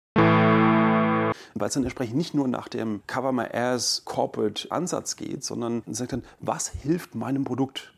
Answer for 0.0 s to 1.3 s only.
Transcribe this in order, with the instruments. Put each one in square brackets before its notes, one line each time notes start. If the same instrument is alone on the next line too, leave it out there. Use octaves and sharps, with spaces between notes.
[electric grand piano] A2 E3 A3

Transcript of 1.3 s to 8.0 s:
weil es dann entsprechend nicht nur nach dem Cover My Ass Corporate Ansatz geht, sondern sagt dann, was hilft meinem Produkt?